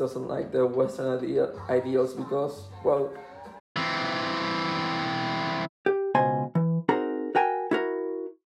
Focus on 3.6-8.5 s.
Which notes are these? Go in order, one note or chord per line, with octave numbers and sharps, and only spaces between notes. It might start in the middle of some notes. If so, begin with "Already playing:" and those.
E3 C4
G4
C#2 B2 C5 D#5 G#5 C6
E3
C4 D#4 F#4 G#4 A#4 A#5
F#4 A#4 G5 G#5
E4 F#4 A#4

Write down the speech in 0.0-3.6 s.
doesn't like the Western idea- ideals because, well,